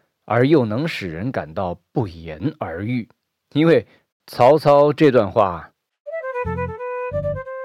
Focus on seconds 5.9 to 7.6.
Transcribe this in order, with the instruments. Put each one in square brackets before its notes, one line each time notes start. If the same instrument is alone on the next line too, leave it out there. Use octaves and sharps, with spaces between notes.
[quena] D5
E5
C5
B4
[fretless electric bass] F2 C3 F3 B3 [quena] A4
[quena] B4
A4
B4
[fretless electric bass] G1 F2 D3 [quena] D5
[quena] D5
C5
C5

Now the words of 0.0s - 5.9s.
而又能使人感到不言而喻，因为曹操这段话